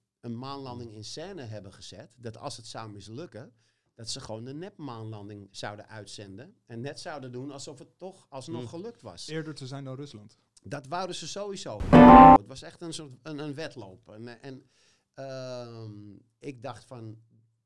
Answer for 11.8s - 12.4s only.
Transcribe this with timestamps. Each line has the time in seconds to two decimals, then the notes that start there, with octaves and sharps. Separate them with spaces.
11.93 E2 B2 B3 D4 F4 A4
12.08 C4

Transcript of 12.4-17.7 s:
Het was echt een soort een, een wedloop. En, en ehm, ik dacht van,